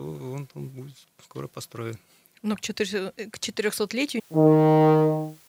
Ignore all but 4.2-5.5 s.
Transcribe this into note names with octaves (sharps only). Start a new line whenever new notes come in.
D#3